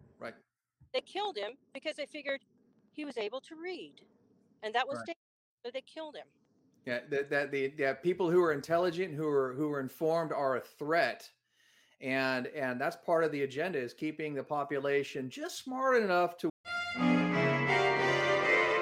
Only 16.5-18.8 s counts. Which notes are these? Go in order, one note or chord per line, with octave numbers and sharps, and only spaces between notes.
F5
B2 F3 D4 G#4
C#3 A#3 E4
F#4 G4 A#4 D5 F5
C#3 D#4 F4 G4 B4 D5
F4 A4 B4 C5 D5 D#5